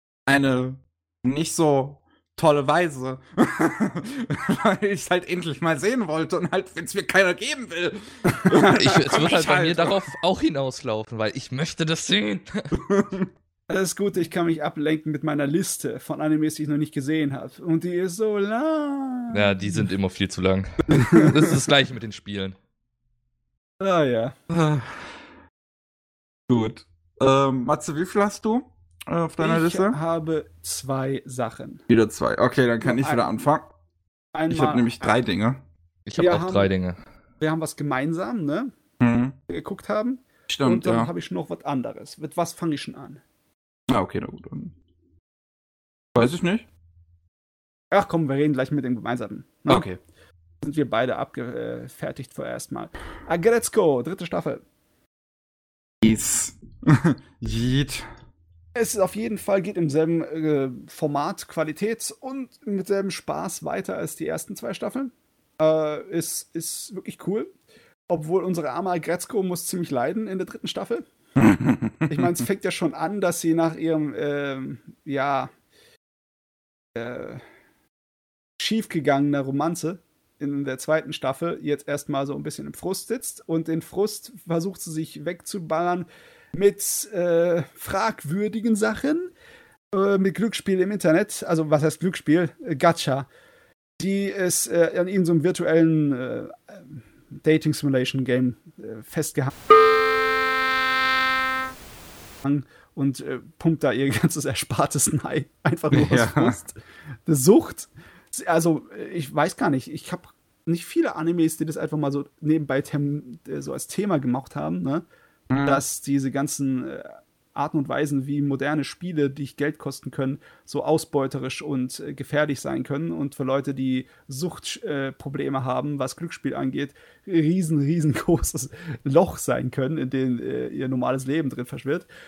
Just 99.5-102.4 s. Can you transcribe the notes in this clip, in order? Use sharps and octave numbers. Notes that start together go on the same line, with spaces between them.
C4 A4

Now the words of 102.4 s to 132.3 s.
und pumpt da ihr ganzes Erspartes Ei einfach nur aus Frust. Eine Sucht. Also, ich weiß gar nicht, ich habe nicht viele Animes, die das einfach mal so nebenbei so als Thema gemacht haben, ne? Mhm. dass diese ganzen Arten und Weisen, wie moderne Spiele, die Geld kosten können, so ausbeuterisch und äh, gefährlich sein können und für Leute, die Suchtprobleme äh, haben, was Glücksspiel angeht, riesen, riesengroßes Loch sein können, in dem äh, ihr normales Leben drin verschwirrt.